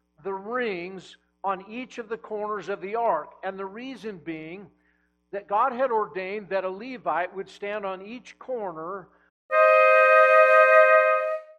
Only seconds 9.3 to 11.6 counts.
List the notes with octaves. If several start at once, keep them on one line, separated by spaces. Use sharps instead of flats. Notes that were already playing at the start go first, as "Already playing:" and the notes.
C5 D#5